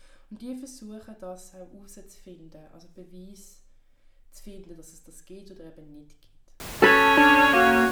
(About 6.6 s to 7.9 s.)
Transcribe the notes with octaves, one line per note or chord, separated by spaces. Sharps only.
C#4 A4 B4 C#5 A5
D4 A5
A#3 F#4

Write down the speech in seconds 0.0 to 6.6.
Und die versuchen das auch herauszufinden, also Beweis zu finden, dass es das gibt oder eben nicht gibt.